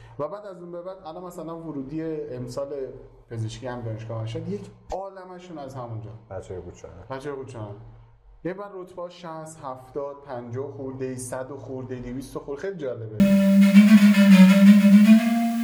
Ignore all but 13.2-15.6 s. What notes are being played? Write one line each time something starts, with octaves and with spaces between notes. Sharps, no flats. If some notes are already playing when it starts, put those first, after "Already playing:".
Already playing: G3
G3
G#3
A3
G3
G#3
G3
F#3
G3
G#3
G3
G#3
A3
A#3